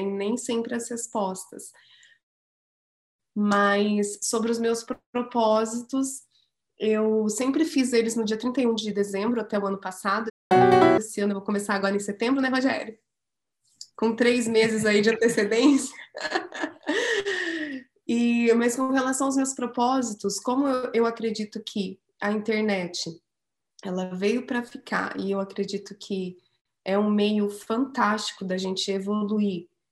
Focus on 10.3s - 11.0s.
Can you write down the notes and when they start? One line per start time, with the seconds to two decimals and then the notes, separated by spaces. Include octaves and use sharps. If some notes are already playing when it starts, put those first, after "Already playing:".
10.51 B2 F#3 F#4
10.61 G4
10.72 F#4
10.81 E4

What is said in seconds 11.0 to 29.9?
Esse ano eu vou começar agora em setembro, né, Rogério? Com três meses aí de antecedência. e, mas com relação aos meus propósitos, como eu, eu acredito que a internet ela veio para ficar e eu acredito que é um meio fantástico da gente evoluir